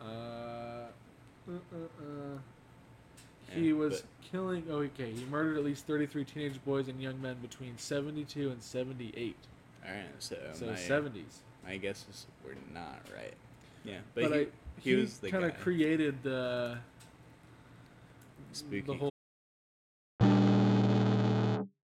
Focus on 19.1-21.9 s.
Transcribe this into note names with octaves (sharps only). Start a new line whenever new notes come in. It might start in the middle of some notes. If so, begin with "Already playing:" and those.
A#2 G3 D4